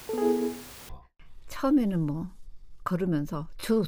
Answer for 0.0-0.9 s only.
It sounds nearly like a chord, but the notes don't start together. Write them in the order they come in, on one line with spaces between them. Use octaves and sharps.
A4 B3 G#4 E4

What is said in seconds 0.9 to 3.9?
어. 처음에는 뭐 걸으면서 저